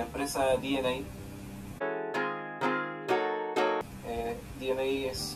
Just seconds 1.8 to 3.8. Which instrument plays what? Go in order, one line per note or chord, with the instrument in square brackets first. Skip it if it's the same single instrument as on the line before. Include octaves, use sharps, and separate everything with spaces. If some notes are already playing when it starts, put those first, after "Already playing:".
Already playing: [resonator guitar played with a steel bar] E3 G#3 C#4 F#4 A4
D#3 G#3 C4 F4 G#4
D#3 G#3 C4 F4 G#4
F#3 A#3 D#4 F#4 A4
F#3 A#3 D#4 F#4 A4